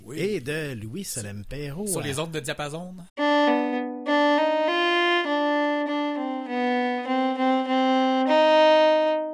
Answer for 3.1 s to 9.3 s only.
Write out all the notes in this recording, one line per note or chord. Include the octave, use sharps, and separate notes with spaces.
D4
B3
D4
D#4
F4
D4
D4
C4
B3
C4
C4
C4
D#4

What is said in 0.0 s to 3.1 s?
Oui. Et de Louis Solem Perrault. Sur à- les ondes de diapason.